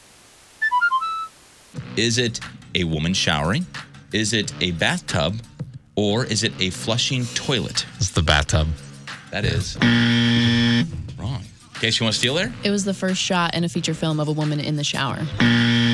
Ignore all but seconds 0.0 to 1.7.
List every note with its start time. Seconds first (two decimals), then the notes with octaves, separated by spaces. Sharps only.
0.61 A6
0.71 B5
0.81 F6
0.90 C6
1.00 E6